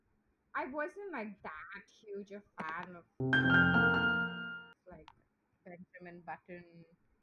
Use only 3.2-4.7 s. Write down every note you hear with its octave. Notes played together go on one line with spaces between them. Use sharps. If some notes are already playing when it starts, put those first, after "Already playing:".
Already playing: C3
G6
F2
F6
G6
A#3 F6
F6